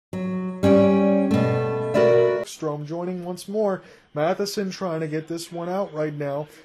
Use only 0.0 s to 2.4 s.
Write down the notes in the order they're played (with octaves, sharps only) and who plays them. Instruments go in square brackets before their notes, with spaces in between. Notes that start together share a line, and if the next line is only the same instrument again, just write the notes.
[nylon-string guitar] F#3
G3 C#4 C#5 D5
B2 A3
F#4 A#4 B4 D5 E5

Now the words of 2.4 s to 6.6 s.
Strome joining once more. Matheson trying to get this one out right now.